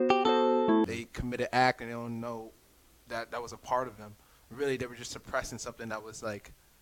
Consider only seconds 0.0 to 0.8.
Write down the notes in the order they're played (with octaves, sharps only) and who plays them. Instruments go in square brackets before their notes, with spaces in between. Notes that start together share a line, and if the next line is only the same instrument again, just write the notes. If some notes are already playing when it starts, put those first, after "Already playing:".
Already playing: [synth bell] B3 F#4 C5
[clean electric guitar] G4
[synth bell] B3 F#4 C5 [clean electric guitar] A4
[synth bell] A3 E4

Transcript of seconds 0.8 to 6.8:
They commit an act and they don't know that that was a part of them. Really, they were just suppressing something that was like